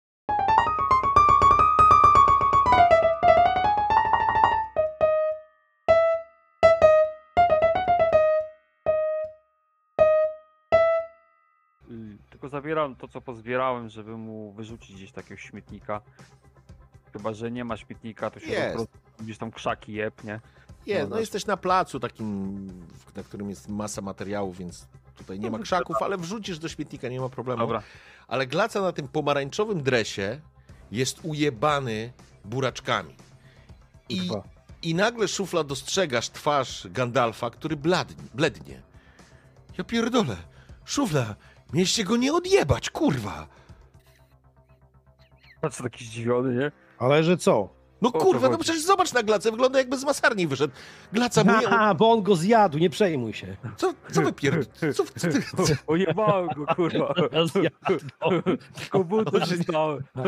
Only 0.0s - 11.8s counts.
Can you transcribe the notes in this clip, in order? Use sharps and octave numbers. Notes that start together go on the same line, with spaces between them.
G#5
G5
A5
A#5
D#6
C#6
C6
C#6
D6
C#6
C#6
D6
D#6
D#6
D6
D6
C#6
C#6
C#6
C#6
B5
F#5
F5
E5
E5
F5
E5
F5
F#5
F#5
G#5
G#5
A5
A#5
A5
A#5
A5
A#5
A5
A#5
A5
D#5
D#5
E5
E5
D#5
F5
D#5
E5
F#5
F5
E5
D#5
D#5
D#5
E5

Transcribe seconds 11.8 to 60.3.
y, Tylko zabieram to, co pozbierałem, żeby mu wyrzucić gdzieś takiego śmietnika. Chyba, że nie ma śmietnika, to się Jest. po prostu gdzieś tam krzaki jeb, nie? Nie, No, no no. jesteś na placu takim, na którym jest masa materiału, więc tutaj nie ma krzaków, ale wrzucisz do śmietnika, nie ma problemu. Dobra. ale Glaca na tym pomarańczowym dresie jest ujebany buraczkami. I, Kurwa. I nagle szufla dostrzegasz twarz Gandalfa, który bladnie, blednie. Ja pierdolę, szufla, mieliście go nie odjebać, kurwa. Patrz, taki zdziwiony, nie? Ale że co? No kurwa, no przecież zobacz na Glacę, wygląda jakby z masarni wyszedł. Glaca mu. Aha, bo on go zjadł, nie przejmuj się. Co, co wy pierd... Co, co ty... Ojebałem go, kurwa. Dostałem.